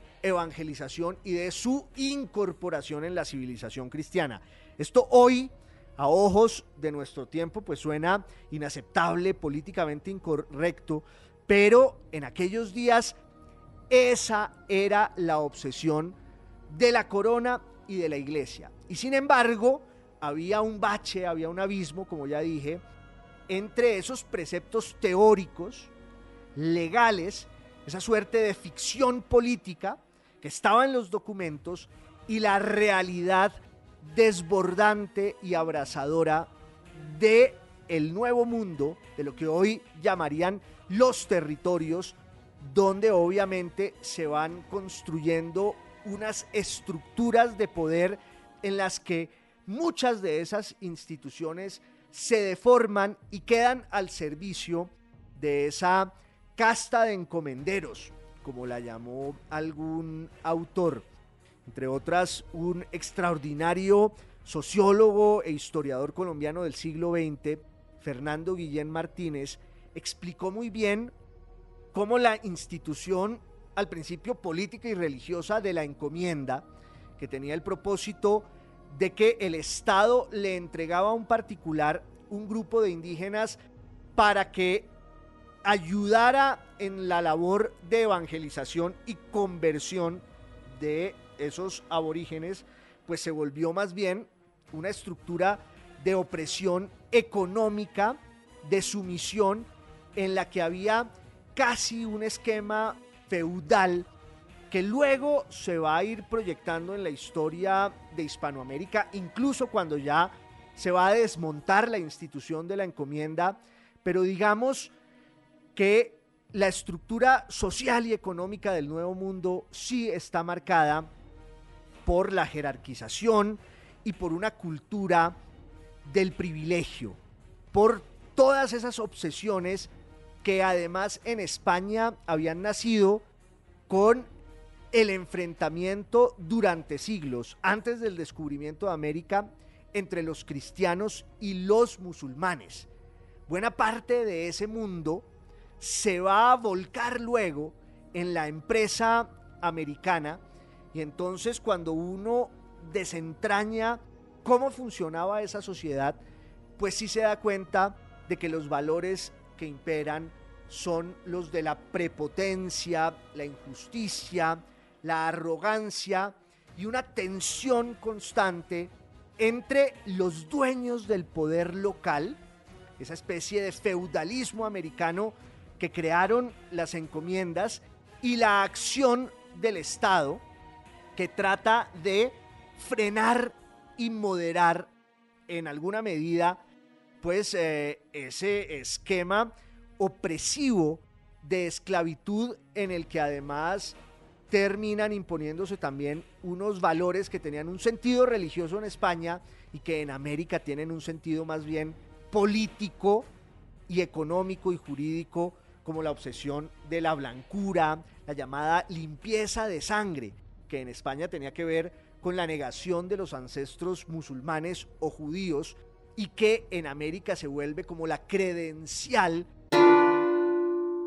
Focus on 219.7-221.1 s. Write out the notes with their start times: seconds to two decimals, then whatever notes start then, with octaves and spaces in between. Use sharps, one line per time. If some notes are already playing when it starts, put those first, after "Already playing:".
219.72 D4 F4 B4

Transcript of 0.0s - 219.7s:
evangelización y de su incorporación en la civilización cristiana. Esto hoy, a ojos de nuestro tiempo, pues suena inaceptable, políticamente incorrecto, pero en aquellos días esa era la obsesión de la corona y de la iglesia. Y sin embargo, había un bache, había un abismo, como ya dije, entre esos preceptos teóricos, legales, esa suerte de ficción política que estaba en los documentos y la realidad desbordante y abrazadora de el nuevo mundo, de lo que hoy llamarían los territorios, donde obviamente se van construyendo unas estructuras de poder en las que muchas de esas instituciones se deforman y quedan al servicio de esa casta de encomenderos, como la llamó algún autor. Entre otras, un extraordinario sociólogo e historiador colombiano del siglo XX, Fernando Guillén Martínez, explicó muy bien cómo la institución, al principio política y religiosa, de la encomienda, que tenía el propósito de que el Estado le entregaba a un particular un grupo de indígenas para que ayudara en la labor de evangelización y conversión de esos aborígenes, pues se volvió más bien una estructura de opresión económica, de sumisión, en la que había casi un esquema feudal que luego se va a ir proyectando en la historia de Hispanoamérica, incluso cuando ya se va a desmontar la institución de la encomienda, pero digamos que la estructura social y económica del Nuevo Mundo sí está marcada por la jerarquización y por una cultura del privilegio, por todas esas obsesiones que además en España habían nacido con el enfrentamiento durante siglos, antes del descubrimiento de América, entre los cristianos y los musulmanes. Buena parte de ese mundo se va a volcar luego en la empresa americana y entonces cuando uno desentraña cómo funcionaba esa sociedad, pues sí se da cuenta de que los valores que imperan son los de la prepotencia, la injusticia, la arrogancia y una tensión constante entre los dueños del poder local, esa especie de feudalismo americano que crearon las encomiendas, y la acción del Estado que trata de frenar y moderar en alguna medida pues eh, ese esquema opresivo de esclavitud en el que además terminan imponiéndose también unos valores que tenían un sentido religioso en España y que en América tienen un sentido más bien político y económico y jurídico como la obsesión de la blancura, la llamada limpieza de sangre, que en España tenía que ver con la negación de los ancestros musulmanes o judíos y que en América se vuelve como la credencial